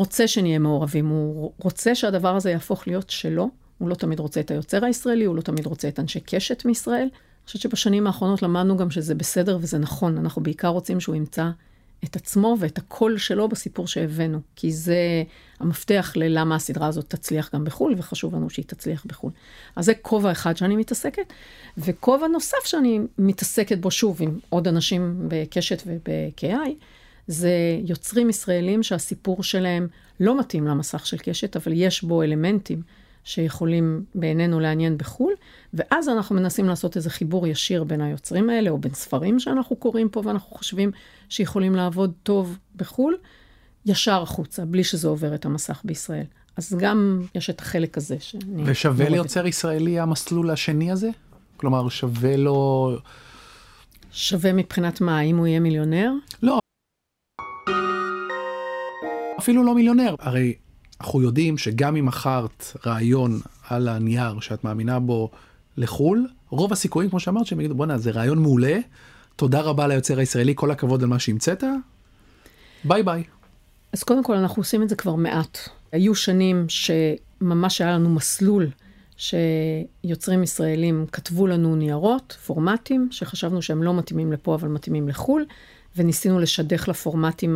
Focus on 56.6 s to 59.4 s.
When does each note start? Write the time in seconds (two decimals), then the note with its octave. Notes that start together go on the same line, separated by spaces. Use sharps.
57.39 C#6
57.67 G3 F#4 D6 D#6 F6 F#6 A#6 G7
58.30 C5 A#5 C6 A#6
59.02 D#4 A#4 F5 G#5